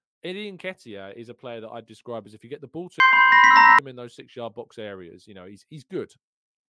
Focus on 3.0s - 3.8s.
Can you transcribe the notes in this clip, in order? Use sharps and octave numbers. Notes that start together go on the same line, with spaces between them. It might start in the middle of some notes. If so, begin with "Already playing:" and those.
Already playing: C6 G6 C7
B5
B5 A#6
B6
E6
A#5 A#6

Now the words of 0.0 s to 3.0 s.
Eddie Nketiah is a player that I'd describe as if you get the ball to